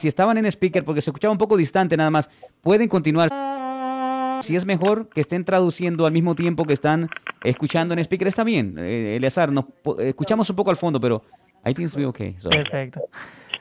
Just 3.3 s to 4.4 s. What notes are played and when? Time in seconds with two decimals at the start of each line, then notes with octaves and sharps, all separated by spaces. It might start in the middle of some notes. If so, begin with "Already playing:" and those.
Already playing: C#4
3.57 C4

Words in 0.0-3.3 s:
Si estaban en speaker, porque se escuchaba un poco distante nada más, pueden continuar.